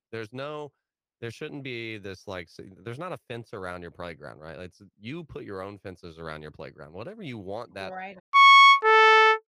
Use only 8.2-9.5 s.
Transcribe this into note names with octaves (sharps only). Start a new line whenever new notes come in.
C#6
A4